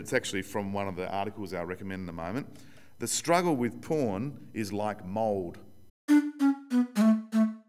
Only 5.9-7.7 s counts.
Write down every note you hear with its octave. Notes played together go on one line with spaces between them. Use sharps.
D4
C#4
B3
G#3
A3
A3